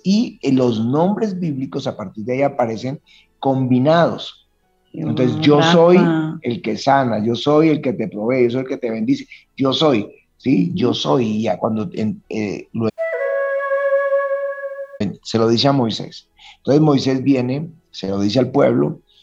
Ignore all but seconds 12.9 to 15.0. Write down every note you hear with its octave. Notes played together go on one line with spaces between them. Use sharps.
E5
B4
C#5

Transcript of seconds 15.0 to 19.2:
se lo dice a Moisés. Entonces Moisés viene, se lo dice al pueblo,